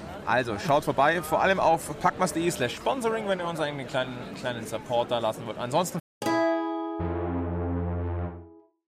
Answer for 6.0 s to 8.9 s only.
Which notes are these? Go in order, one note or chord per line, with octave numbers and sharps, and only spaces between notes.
E4 G#4
F2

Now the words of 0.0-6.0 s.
Also schaut vorbei, vor allem auf packmas.de slash sponsoring, wenn ihr uns einen kleinen, kleinen Support da lassen wollt. Ansonsten